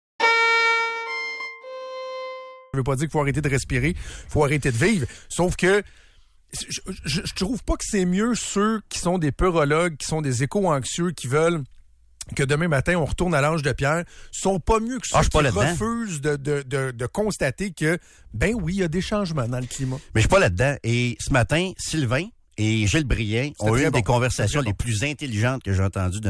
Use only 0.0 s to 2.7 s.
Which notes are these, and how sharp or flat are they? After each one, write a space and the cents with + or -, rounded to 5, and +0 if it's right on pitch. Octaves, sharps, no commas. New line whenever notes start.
A#4 -30
C6 +10
C5 -15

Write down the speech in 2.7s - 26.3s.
veut pas dire qu'il faut arrêter de respirer, faut arrêter de vivre. Sauf que je, je, je trouve pas que c'est mieux ceux qui sont des peurologues, qui sont des éco-anxieux, qui veulent que demain matin on retourne à l'âge de pierre, sont pas mieux que ceux Ah, pas qui refusent de, de, de, de constater que, ben oui, il y a des changements dans le climat. Mais je suis pas là-dedans. Et ce matin, Sylvain et Gilles Briand ont eu une des conversations les plus intelligentes que j'ai entendues de